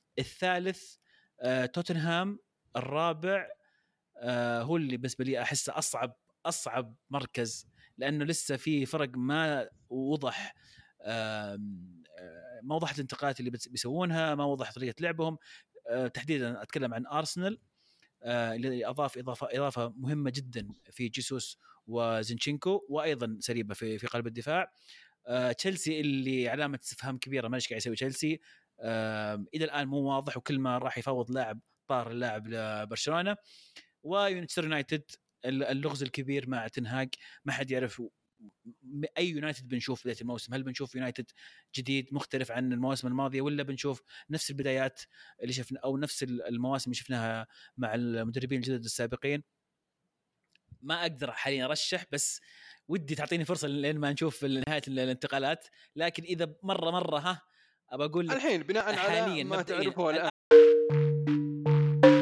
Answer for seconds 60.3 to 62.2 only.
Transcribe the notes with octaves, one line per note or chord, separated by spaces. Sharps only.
D4 A#4
D3
D4
D3
D4 C5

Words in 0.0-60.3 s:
الثالث آه توتنهام الرابع آه هو اللي بالنسبة لي احسه أصعب أصعب مركز لأنه لسه في فرق ما وضح آه ما وضحت الانتقالات اللي بيسوونها ما وضح طريقة لعبهم. آه تحديدا أتكلم عن أرسنال آه اللي أضاف إضافة إضافة مهمة جدا في جيسوس وزنشينكو وأيضا سليبة في في قلب الدفاع. آه تشيلسي اللي علامة استفهام كبيرة ما إيش قاعد يسوي تشيلسي. آه إلى الآن مو واضح وكل ما راح يفوض لاعب طار اللاعب لبرشلونة. ويونستر يونايتد اللغز الكبير مع تنهاج ما حد يعرف أي يونايتد بنشوف بدايه الموسم؟ هل بنشوف يونايتد جديد مختلف عن المواسم الماضية ولا بنشوف نفس البدايات اللي شفنا أو نفس المواسم اللي شفناها مع المدربين الجدد السابقين؟ ما أقدر حاليا أرشح بس ودي تعطيني فرصة لين ما نشوف نهاية الانتقالات. لكن إذا مرة مرة ها أبى أقول الحين بناء على ما تعرفه الآن.